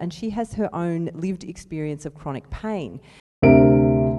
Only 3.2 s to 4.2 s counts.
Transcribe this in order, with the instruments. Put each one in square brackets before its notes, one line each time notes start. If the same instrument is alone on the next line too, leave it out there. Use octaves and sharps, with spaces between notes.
[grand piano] D2 C3 D4 A#4 E5 D7